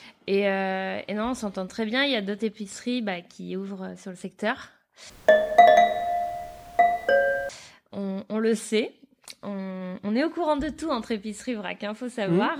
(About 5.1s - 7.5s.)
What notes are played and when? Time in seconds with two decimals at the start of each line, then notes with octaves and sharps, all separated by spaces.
5.28 D#5
5.58 F5
5.67 D#5
5.77 F5
6.79 F5
7.09 C#5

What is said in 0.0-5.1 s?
Et, euh, et non, on s'entend très bien. Il y a d'autres épiceries bah, qui ouvrent sur le secteur.